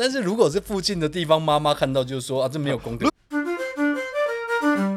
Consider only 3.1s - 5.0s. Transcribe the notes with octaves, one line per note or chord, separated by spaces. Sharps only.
D4
F4
C5
D4
C5
D5
A#4
A#4
D4
G3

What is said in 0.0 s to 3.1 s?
但是如果是附近的地方妈妈看到，就说啊，这没有公德心啊。